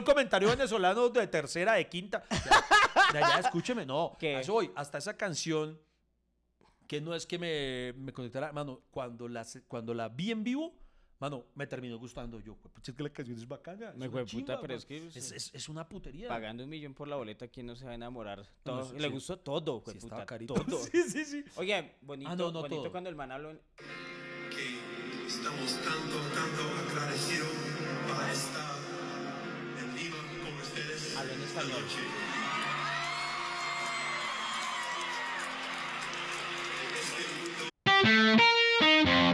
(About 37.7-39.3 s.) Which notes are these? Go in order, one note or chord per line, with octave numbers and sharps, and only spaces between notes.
G4
A3
A#4
D#4
F2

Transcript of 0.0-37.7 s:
el comentario venezolano de tercera, de quinta. Ya, ya, escúcheme, no. ¿Qué? A eso voy. Hasta esa canción, que no es que me, me conectara, mano, cuando la, cuando la vi en vivo, mano, me terminó gustando. Yo, pues, es que la canción es bacana. Me fue una puta, chimba, pero man. es que- Es, es- es una putería. Pagando un millón por la boleta, ¿quién no se va a enamorar? Todo, sí, le sí. gustó todo, Sí, estaba carito. todo. Sí, sí, sí. Oye, bonito, Ah, no, no bonito todo. cuando el man habló en- que estamos tanto, tanto agradecidos para estar en vivo con ustedes. Habla en esta español. noche.